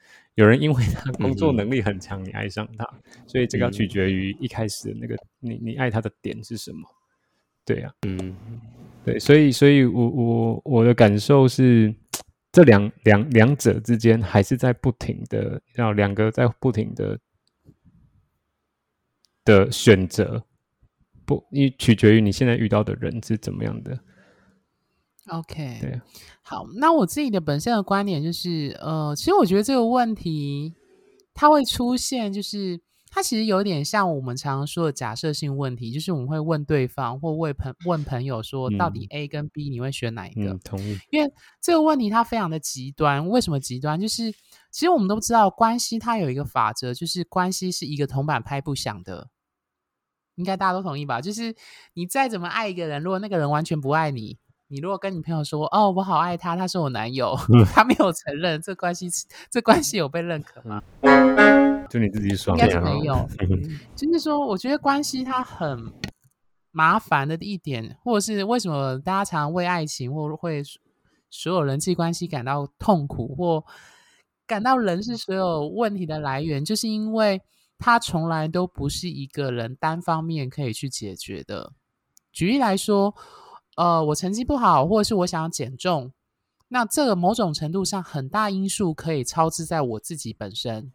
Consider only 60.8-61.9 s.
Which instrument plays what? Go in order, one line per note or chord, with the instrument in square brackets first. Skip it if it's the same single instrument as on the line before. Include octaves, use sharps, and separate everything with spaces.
[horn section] C#3 [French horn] C4
[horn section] G#3 [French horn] C#4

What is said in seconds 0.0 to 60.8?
有人因为他工作能力很强，你爱上他。所以这个要取决于一开始的那个你你爱他的点是什么。对呀，嗯。对，所以，所以我我我的感受是，这两两两者之间还是在不停的，要两个在不停的的选择，不，你取决于你现在遇到的人是怎么样的。OK，对，好，那我自己的本身的观点就是，呃，其实我觉得这个问题它会出现，就是。它其实有点像我们常常说的假设性问题，就是我们会问对方或问朋问朋友说，到底 A 跟 B 你会选哪一个？同意。因为这个问题它非常的极端。为什么极端？就是其实我们都知道，关系它有一个法则，就是关系是一个铜板拍不响的。应该大家都同意吧？就是你再怎么爱一个人，如果那个人完全不爱你。你如果跟你朋友说哦，我好爱他，他是我男友，他没有承认这关系，这关系有被认可吗？